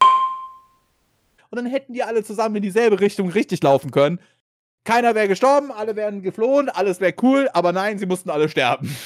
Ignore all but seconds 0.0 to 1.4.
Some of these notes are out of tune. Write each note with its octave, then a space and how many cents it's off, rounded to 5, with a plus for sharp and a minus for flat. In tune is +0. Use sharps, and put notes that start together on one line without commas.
C6 +5